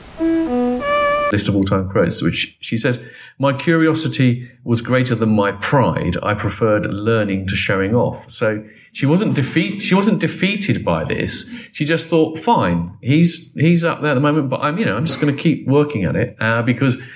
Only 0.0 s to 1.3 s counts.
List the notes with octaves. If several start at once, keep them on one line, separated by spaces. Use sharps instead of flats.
E4
B3
D5